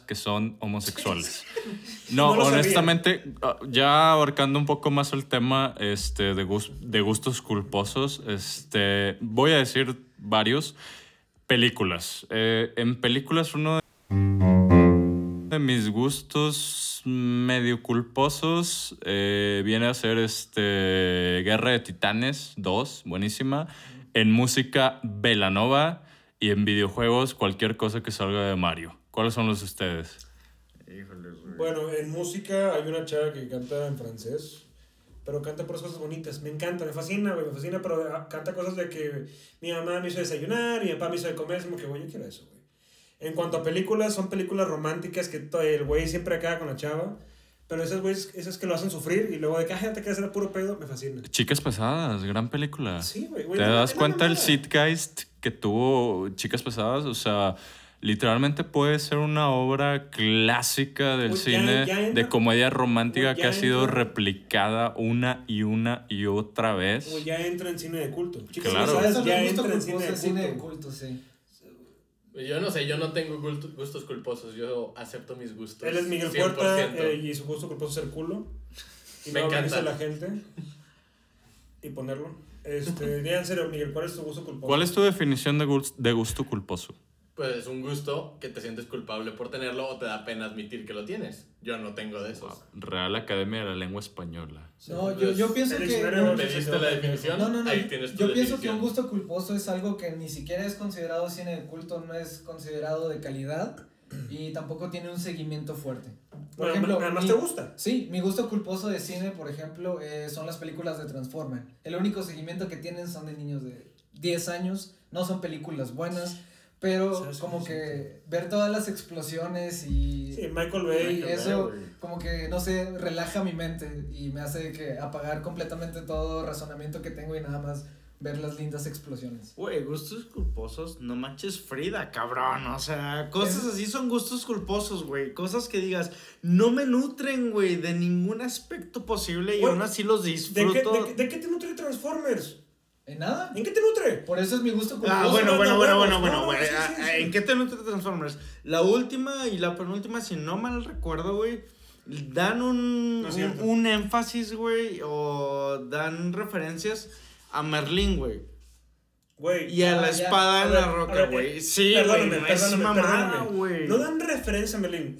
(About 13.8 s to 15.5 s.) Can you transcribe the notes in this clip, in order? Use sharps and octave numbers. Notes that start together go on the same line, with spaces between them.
G2
F#2
F2